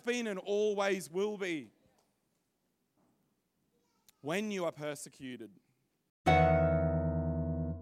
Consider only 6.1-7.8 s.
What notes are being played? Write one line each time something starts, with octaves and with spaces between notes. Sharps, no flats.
E2 D#3 C#5 E5 F#5